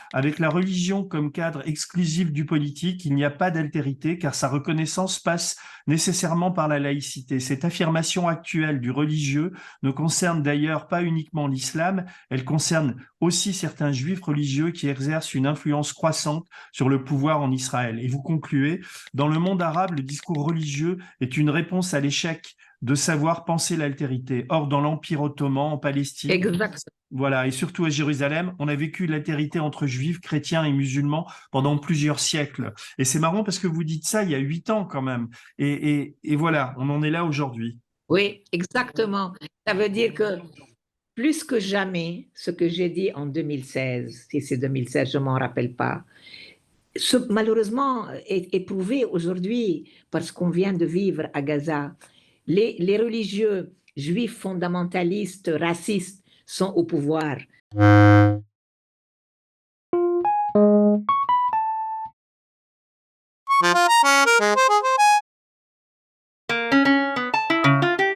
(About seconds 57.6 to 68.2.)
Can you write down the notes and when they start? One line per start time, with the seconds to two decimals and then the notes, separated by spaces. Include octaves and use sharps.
57.74 G#2
59.93 F4
60.25 G#5
60.55 G#3
61.09 C#6
61.29 B5
61.53 A5
63.49 C#6
63.62 F3
63.74 F4
63.88 A#5
64.04 C#4
64.26 A#4
64.40 G#3
64.56 C5
64.69 G#4
64.83 C5
64.98 G#5
66.49 A#3
66.72 C#4
66.85 C#4
67.16 B3
67.34 A5
67.50 E4
67.64 C#3
67.82 F4
67.99 G4